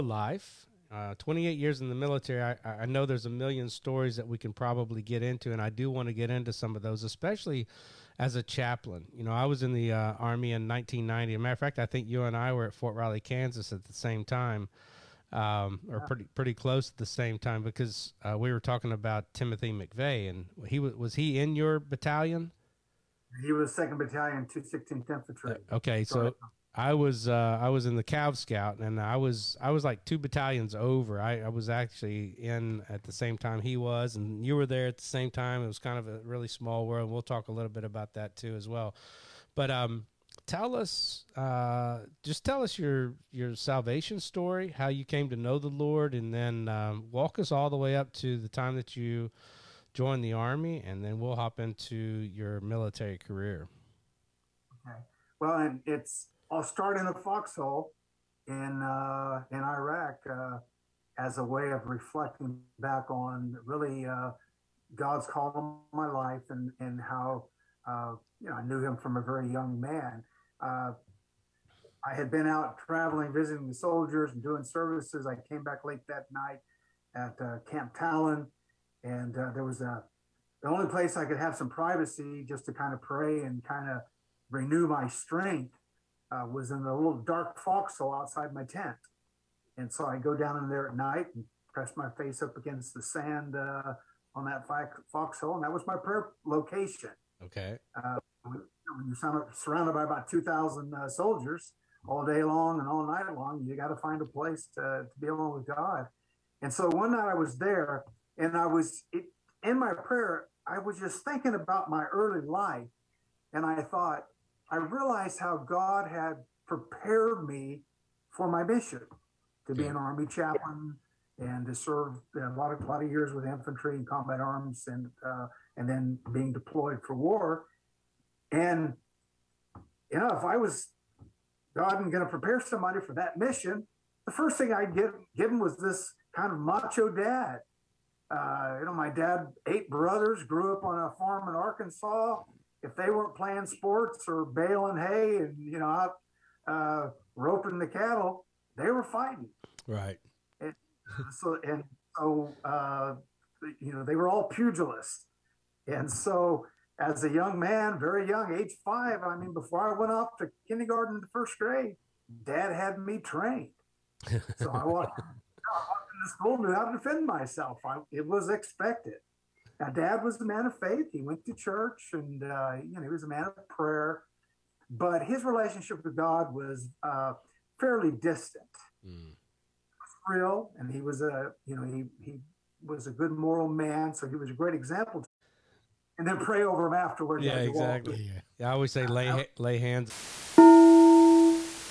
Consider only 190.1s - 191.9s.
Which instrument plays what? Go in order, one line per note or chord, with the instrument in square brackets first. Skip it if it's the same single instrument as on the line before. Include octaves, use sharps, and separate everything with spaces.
[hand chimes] E4